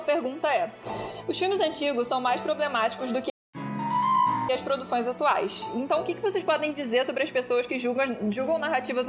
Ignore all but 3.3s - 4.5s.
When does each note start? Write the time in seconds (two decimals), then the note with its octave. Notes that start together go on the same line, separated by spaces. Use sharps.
3.55 C#3 E3 G#3 C#4
3.79 A#5
3.90 B5
4.03 C6
4.14 B5
4.26 A#2 G3 C4 D#4 A#5